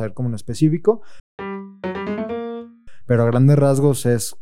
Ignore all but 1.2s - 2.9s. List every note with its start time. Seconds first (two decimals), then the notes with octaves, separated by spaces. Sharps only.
1.39 G3
1.84 F#3
1.95 G3
2.07 G#3
2.18 A3
2.29 A#3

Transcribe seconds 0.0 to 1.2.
a ver como en específico,